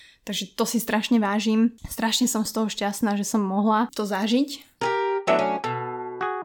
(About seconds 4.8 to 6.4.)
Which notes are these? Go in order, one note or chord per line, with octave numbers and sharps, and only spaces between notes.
G4 G#4 A#4
E3 F#3 A3 B3 D4 E5
C#4
B2 A4
F#4 G#4